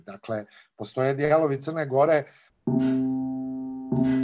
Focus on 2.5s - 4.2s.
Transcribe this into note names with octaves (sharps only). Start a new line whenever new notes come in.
C3
C3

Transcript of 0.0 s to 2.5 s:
Dakle, postoje dijelovi Crne Gore